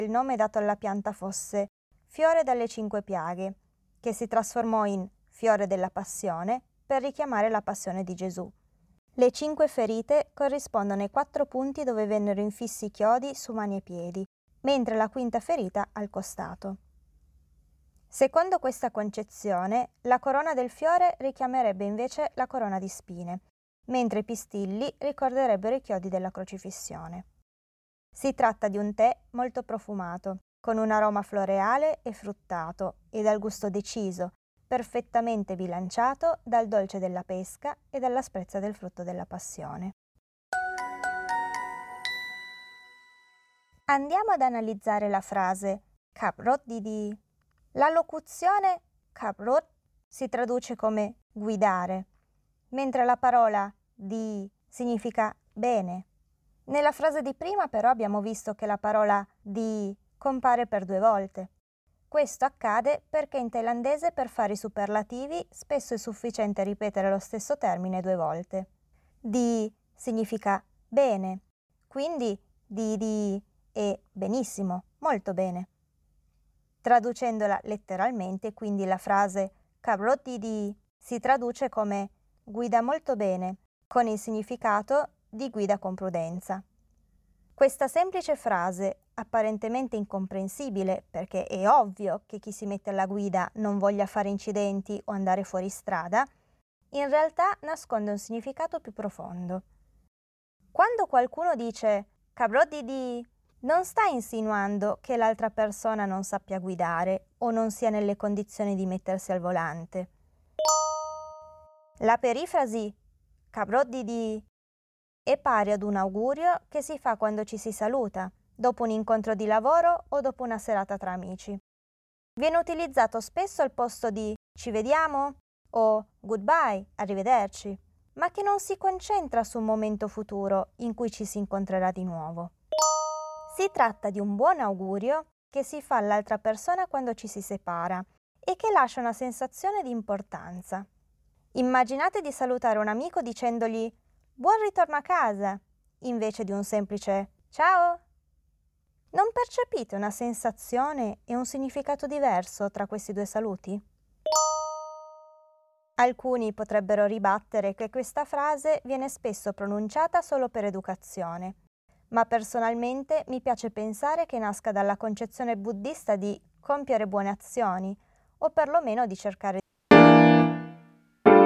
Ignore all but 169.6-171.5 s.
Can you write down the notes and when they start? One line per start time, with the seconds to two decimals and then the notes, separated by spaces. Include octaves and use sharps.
169.91 E3 A#3 D4
171.26 G3 D4 F4 A4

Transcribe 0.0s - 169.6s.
il nome dato alla pianta fosse fiore dalle cinque piaghe, che si trasformò in fiore della passione per richiamare la passione di Gesù. Le cinque ferite corrispondono ai quattro punti dove vennero infissi i chiodi su mani e piedi, mentre la quinta ferita al costato. Secondo questa concezione, la corona del fiore richiamerebbe invece la corona di spine, mentre i pistilli ricorderebbero i chiodi della crocifissione. Si tratta di un tè molto profumato, con un aroma floreale e fruttato e dal gusto deciso, perfettamente bilanciato dal dolce della pesca e dall'asprezza del frutto della passione. Andiamo ad analizzare la frase Caprot Didi la locuzione kaprot si traduce come guidare, mentre la parola di significa bene. Nella frase di prima però abbiamo visto che la parola di compare per due volte. Questo accade perché in thailandese per fare i superlativi spesso è sufficiente ripetere lo stesso termine due volte. Di significa bene, quindi di di è benissimo, molto bene. Traducendola letteralmente, quindi la frase Cabrotti di si traduce come guida molto bene, con il significato di guida con prudenza. Questa semplice frase, apparentemente incomprensibile perché è ovvio che chi si mette alla guida non voglia fare incidenti o andare fuori strada, in realtà nasconde un significato più profondo. Quando qualcuno dice Cabrotti di non sta insinuando che l'altra persona non sappia guidare o non sia nelle condizioni di mettersi al volante. La perifrasi cabrò di è pari ad un augurio che si fa quando ci si saluta, dopo un incontro di lavoro o dopo una serata tra amici. Viene utilizzato spesso al posto di ci vediamo o goodbye, arrivederci, ma che non si concentra su un momento futuro in cui ci si incontrerà di nuovo. Si tratta di un buon augurio che si fa all'altra persona quando ci si separa e che lascia una sensazione di importanza. Immaginate di salutare un amico dicendogli buon ritorno a casa invece di un semplice ciao. Non percepite una sensazione e un significato diverso tra questi due saluti? Alcuni potrebbero ribattere che questa frase viene spesso pronunciata solo per educazione ma personalmente mi piace pensare che nasca dalla concezione buddista di compiere buone azioni o perlomeno di cercare